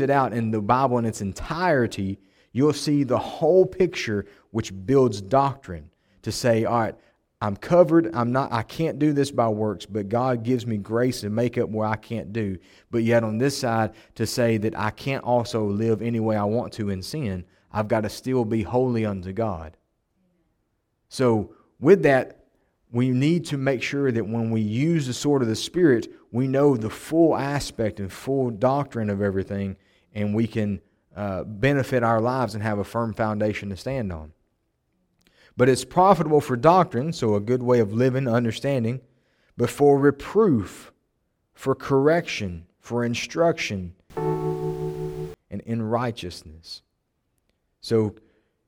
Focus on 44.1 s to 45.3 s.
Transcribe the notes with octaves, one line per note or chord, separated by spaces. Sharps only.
D#3 F#4 A4